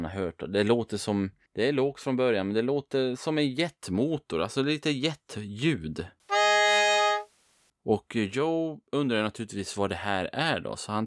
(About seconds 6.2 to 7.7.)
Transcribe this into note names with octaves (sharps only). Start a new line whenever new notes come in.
G#4 D#5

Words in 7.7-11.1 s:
Och Joe undrar naturligtvis vad det här är då, så han